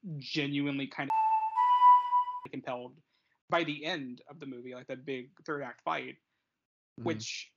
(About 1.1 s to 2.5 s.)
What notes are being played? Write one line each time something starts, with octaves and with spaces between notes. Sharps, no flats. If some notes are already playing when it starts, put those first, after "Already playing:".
Already playing: A5
B5